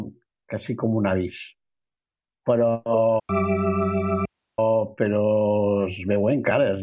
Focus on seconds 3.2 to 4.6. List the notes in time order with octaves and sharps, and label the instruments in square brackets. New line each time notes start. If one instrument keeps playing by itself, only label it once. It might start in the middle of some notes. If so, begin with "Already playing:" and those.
[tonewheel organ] F#2 G3 E5 D6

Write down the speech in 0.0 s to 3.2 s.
quasi com un avís però,